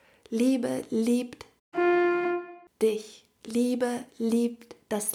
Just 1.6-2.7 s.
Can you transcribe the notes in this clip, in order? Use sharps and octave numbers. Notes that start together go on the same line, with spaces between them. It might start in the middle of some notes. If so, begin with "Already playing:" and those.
F4